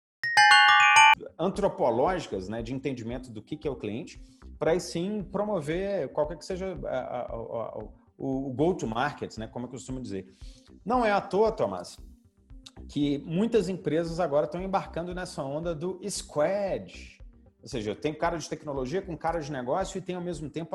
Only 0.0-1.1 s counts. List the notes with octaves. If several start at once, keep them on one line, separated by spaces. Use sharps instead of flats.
A#6
G#5 G6 A6 C7 F#7
C#6 F#6 C7 F7 G7
D6 A#6
D7 D#7
A5 D7 F#7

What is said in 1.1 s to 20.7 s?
antropológicas, né, de entendimento do que, que é o cliente, para sim promover qualquer que seja a, a, a, o go-to-market, né, como eu costumo dizer. Não é à toa, Tomás, que muitas empresas agora estão embarcando nessa onda do squad. Ou seja, tem cara de tecnologia com cara de negócio e tem ao mesmo tempo